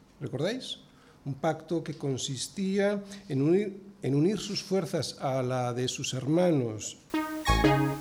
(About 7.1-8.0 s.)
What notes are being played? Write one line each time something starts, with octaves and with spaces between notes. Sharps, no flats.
D#4
A1 G#5 C#6 A#6
C#3 D#4 G#4